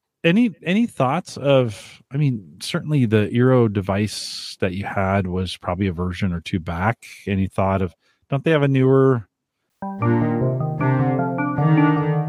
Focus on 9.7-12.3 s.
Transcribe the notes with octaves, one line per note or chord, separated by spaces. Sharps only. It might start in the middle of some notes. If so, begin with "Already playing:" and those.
G3
A#2 D4
D#3
C3
D#3
C3 D4
D3
F3
D4
D3 D#3
D4
D3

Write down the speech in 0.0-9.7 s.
any any thoughts of i mean certainly the eero device that you had was probably a version or two back. Any thought of don't they have a newer